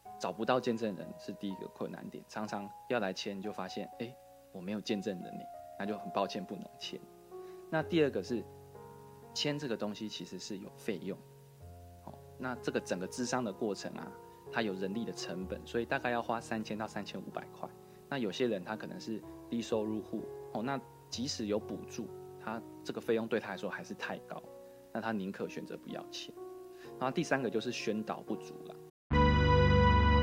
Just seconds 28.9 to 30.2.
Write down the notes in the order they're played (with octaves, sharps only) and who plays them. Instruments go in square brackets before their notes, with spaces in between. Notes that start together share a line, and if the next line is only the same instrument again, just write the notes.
[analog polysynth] G1 D2 B4 B5